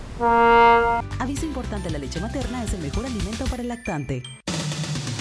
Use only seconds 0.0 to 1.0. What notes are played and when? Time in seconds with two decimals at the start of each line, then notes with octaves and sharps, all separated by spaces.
0.21 A#3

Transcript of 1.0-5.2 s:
Aviso importante, la leche materna es el mejor alimento para el lactante.